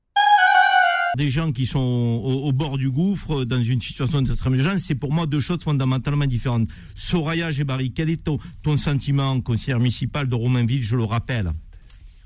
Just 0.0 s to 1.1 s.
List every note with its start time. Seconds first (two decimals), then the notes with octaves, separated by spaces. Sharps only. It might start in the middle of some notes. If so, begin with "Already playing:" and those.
0.16 G#5
0.38 F#5
0.47 G5
0.54 F#5
0.63 G5
0.72 F#5
0.83 F5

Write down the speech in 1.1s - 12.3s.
des gens qui sont au, au bord du gouffre dans une situation d'extrême urgence, c'est pour moi deux choses fondamentalement différentes. Soraya Gebari, quel est ton, ton sentiment, conseillère municipale de Romainville, je le rappelle